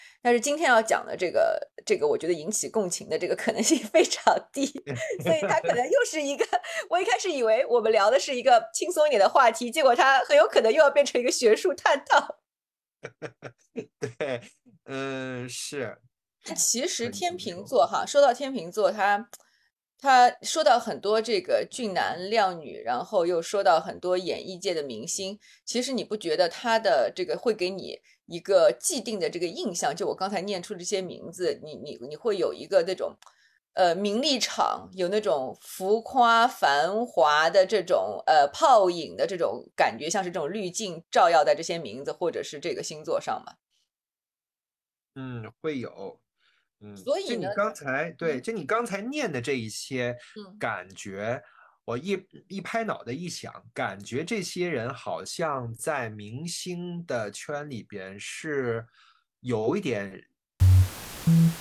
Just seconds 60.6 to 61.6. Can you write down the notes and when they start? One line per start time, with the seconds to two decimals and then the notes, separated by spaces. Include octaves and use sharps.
60.61 F#2
61.27 E3